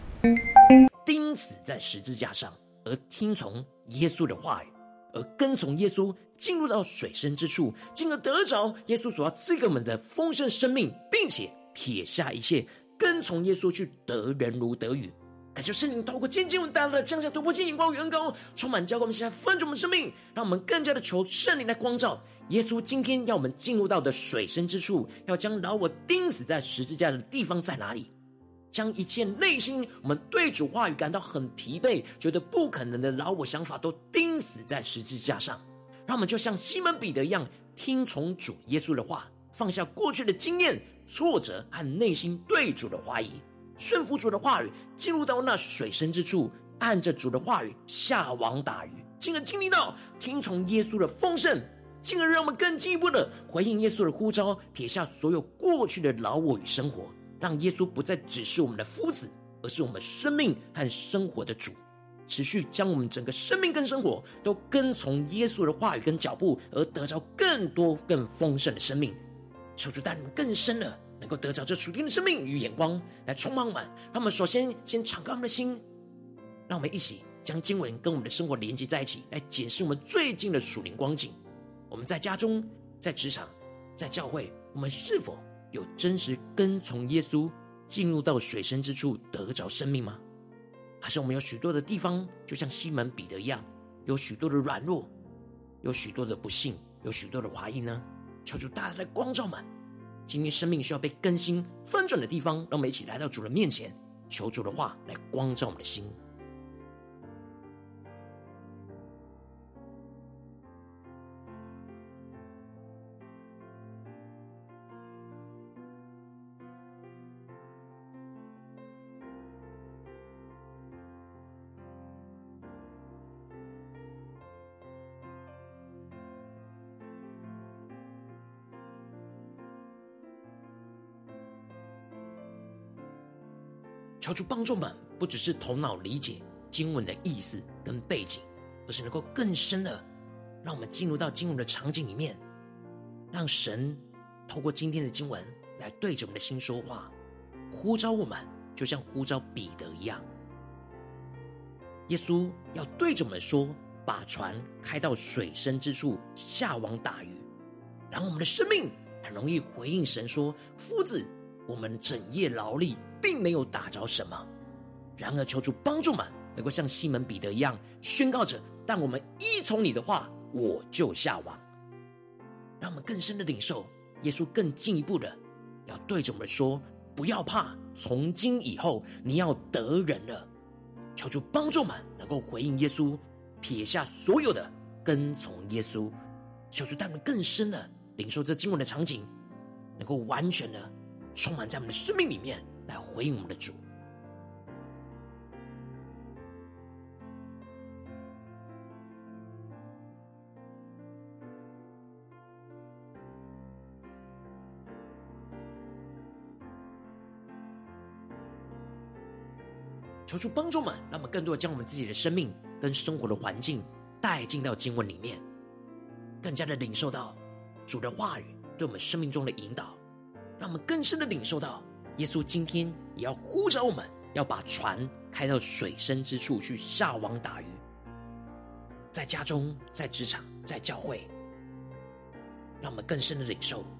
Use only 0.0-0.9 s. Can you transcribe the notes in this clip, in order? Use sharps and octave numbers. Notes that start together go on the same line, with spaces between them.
A#3
C7
G5
C4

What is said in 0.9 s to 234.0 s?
钉死在十字架上，而听从耶稣的话语，而跟从耶稣进入到水深之处，进而得着耶稣所要赐给我们的丰盛生命，并且撇下一切，跟从耶稣去得人如得鱼。感谢圣灵透过今天经文大大的降下突破性眼光与恩膏，充满教灌我们现在分足我们生命，让我们更加的求圣灵来光照。耶稣今天要我们进入到的水深之处，要将老我钉死在十字架的地方在哪里？将一切内心我们对主话语感到很疲惫、觉得不可能的老我想法都钉死在十字架上，让我们就像西门彼得一样，听从主耶稣的话，放下过去的经验、挫折和内心对主的怀疑，顺服主的话语，进入到那水深之处，按着主的话语下网打鱼，进而经历到听从耶稣的丰盛，进而让我们更进一步的回应耶稣的呼召，撇下所有过去的老我与生活。让耶稣不再只是我们的夫子，而是我们生命和生活的主，持续将我们整个生命跟生活都跟从耶稣的话语跟脚步，而得着更多更丰盛的生命。求主带领更深的，能够得着这属天的生命与眼光来充满我们。让我们首先先敞开我们的心，让我们一起将经文跟我们的生活连接在一起，来检视我们最近的属灵光景。我们在家中、在职场、在教会，我们是否有真实跟从耶稣进入到水深之处得着生命吗？还是我们有许多的地方，就像西门彼得一样，有许多的软弱，有许多的不信，有许多的怀疑呢？求主大大的光照们，今天生命需要被更新翻转的地方，让我们一起来到主的面前，求主的话来光照我们的心。求主帮助们，不只是头脑理解经文的意思跟背景，而是能够更深的让我们进入到经文的场景里面，让神透过今天的经文来对着我们的心说话，呼召我们，就像呼召彼得一样。耶稣要对着我们说：“把船开到水深之处，下网打鱼。”然后我们的生命很容易回应神说：“夫子，我们整夜劳力。”并没有打着什么，然而求主帮助们，能够像西门彼得一样宣告着：但我们依从你的话，我就下网。让我们更深的领受耶稣更进一步的要对着我们说：不要怕，从今以后你要得人了。求主帮助们能够回应耶稣，撇下所有的跟从耶稣。求主带我们更深的领受这经文的场景，能够完全的充满在我们的生命里面。来回应我们的主，求主帮助们，让我们更多的将我们自己的生命跟生活的环境带进到经文里面，更加的领受到主的话语对我们生命中的引导，让我们更深的领受到。耶稣今天也要呼召我们，要把船开到水深之处去下网打鱼。在家中、在职场、在教会，让我们更深的领受、